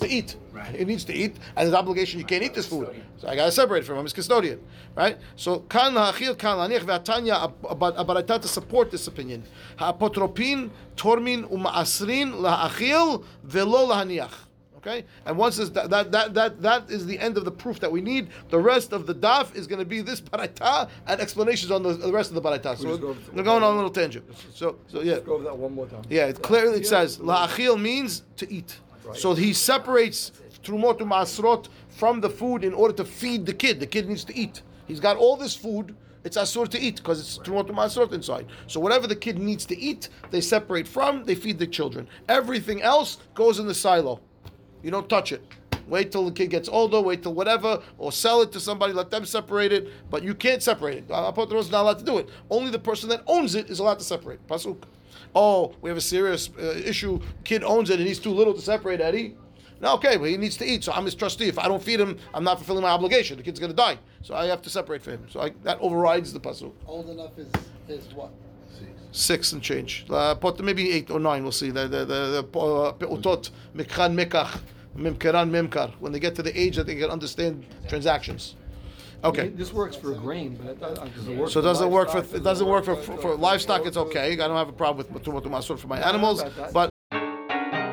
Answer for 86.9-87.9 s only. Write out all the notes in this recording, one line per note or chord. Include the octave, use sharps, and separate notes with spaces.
D4 D#4 A4 C#5 G5
C#4 D4 F#4 A#4 B4 C#5
C3 G3 G#4 A#4 D#5 F#5